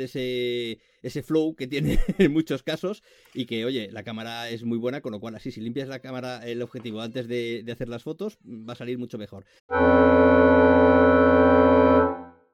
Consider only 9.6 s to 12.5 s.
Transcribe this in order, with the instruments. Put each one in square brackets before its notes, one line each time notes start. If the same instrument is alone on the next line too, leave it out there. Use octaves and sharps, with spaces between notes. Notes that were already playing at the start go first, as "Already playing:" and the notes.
[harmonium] F2 C#4 A4 B4 G5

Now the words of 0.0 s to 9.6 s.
ese, ese flow que tiene en muchos casos y que, oye, la cámara es muy buena, con lo cual así, si limpias la cámara, el objetivo antes de, hacer las fotos, va a salir mucho mejor.